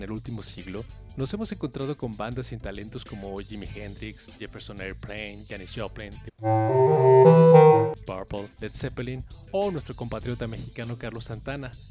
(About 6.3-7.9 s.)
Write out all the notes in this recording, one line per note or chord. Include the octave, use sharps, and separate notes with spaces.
A2
C3
D#3
C3
E3
D#3
A2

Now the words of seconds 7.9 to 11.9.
Purple, Led Zeppelin o nuestro compatriota mexicano Carlos Santana,